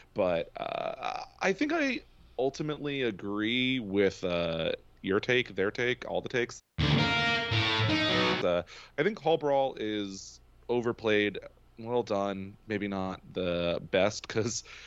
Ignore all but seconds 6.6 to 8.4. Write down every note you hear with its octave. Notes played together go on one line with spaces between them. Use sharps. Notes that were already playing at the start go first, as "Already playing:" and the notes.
D#2 D3
A#4 F5
A2
D#4
F#3 B3